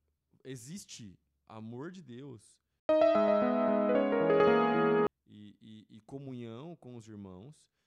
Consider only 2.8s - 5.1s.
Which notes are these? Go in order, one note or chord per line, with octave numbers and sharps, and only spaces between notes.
D#4 D#5
E5
G#3 E5
D#5
B3
G#3
B4
C#4 C#5
A#4
E3
G#4
G#4
A#3 A#4
E3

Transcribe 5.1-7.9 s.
e, e, e, comunhão com os irmãos,